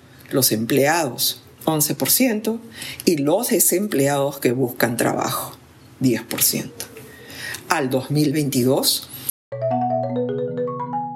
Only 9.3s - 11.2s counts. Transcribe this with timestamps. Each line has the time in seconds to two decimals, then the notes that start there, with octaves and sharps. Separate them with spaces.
9.52 B2 C#5
9.62 E5
9.71 B3 F#5
9.81 F#5
9.90 B2 E5
10.03 C#5
10.10 B3
10.16 B4
10.29 C#3 G#4
10.38 B4
10.48 E3 B3
10.58 B4
10.67 C#3 C#6
10.80 B5
10.87 E3 B3
10.93 G#5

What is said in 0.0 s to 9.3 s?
los empleados, 11%, y los desempleados que buscan trabajo, 10%. Al 2022,